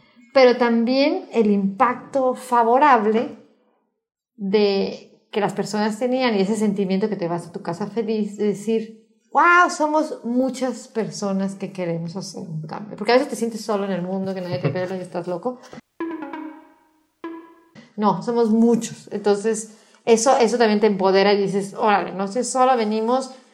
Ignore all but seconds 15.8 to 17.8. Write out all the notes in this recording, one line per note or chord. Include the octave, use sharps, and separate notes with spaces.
E4
D#4
C#4
D#4
E4